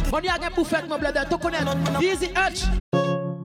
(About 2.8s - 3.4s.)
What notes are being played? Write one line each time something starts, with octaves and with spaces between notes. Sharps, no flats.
C#3 F3 C#5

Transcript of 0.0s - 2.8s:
On y a rien pour faire, mon bled. Tu connais. Easy Hutch.